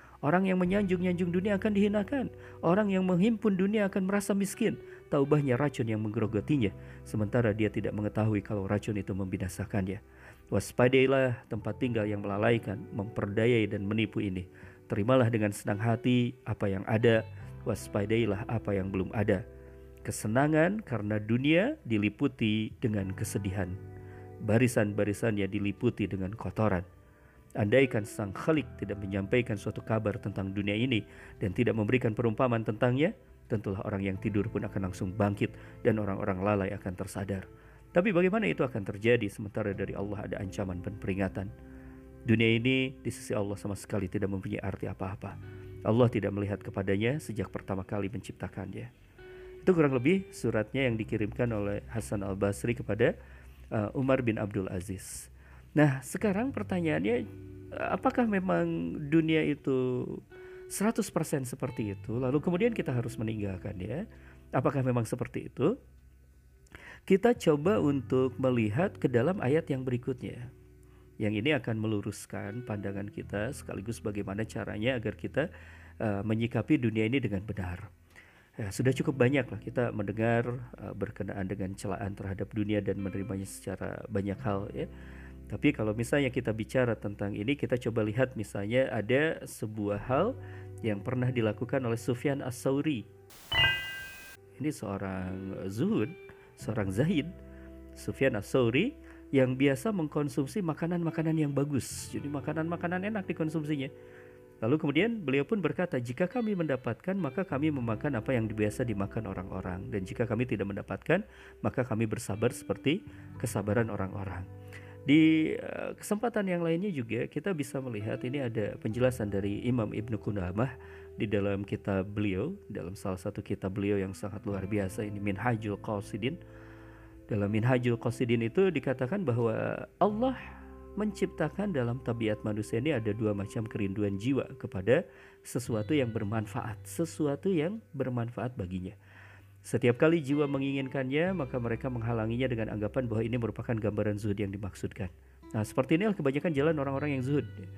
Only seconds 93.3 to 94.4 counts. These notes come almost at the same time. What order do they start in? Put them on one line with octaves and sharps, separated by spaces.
F#7 B6 F7 D#7 G6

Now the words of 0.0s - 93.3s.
Orang yang menyanjung-nyanjung dunia akan dihinakan. Orang yang menghimpun dunia akan merasa miskin. Taubahnya racun yang menggerogotinya. Sementara dia tidak mengetahui kalau racun itu membinasakannya. Waspadailah tempat tinggal yang melalaikan, memperdayai dan menipu ini. Terimalah dengan senang hati apa yang ada. Waspadailah apa yang belum ada. Kesenangan karena dunia diliputi dengan kesedihan barisan-barisannya diliputi dengan kotoran. Andaikan sang khalik tidak menyampaikan suatu kabar tentang dunia ini dan tidak memberikan perumpamaan tentangnya, tentulah orang yang tidur pun akan langsung bangkit dan orang-orang lalai akan tersadar. Tapi bagaimana itu akan terjadi sementara dari Allah ada ancaman dan peringatan? Dunia ini di sisi Allah sama sekali tidak mempunyai arti apa-apa. Allah tidak melihat kepadanya sejak pertama kali menciptakannya. Itu kurang lebih suratnya yang dikirimkan oleh Hasan al-Basri kepada uh, Umar bin Abdul Aziz. Nah, sekarang pertanyaannya apakah memang dunia itu 100% seperti itu lalu kemudian kita harus meninggalkan ya? Apakah memang seperti itu? Kita coba untuk melihat ke dalam ayat yang berikutnya. Yang ini akan meluruskan pandangan kita sekaligus bagaimana caranya agar kita uh, menyikapi dunia ini dengan benar. Ya, sudah cukup banyak lah kita mendengar uh, berkenaan dengan celaan terhadap dunia dan menerimanya secara banyak hal ya. Tapi kalau misalnya kita bicara tentang ini, kita coba lihat misalnya ada sebuah hal yang pernah dilakukan oleh Sufyan As-Sauri.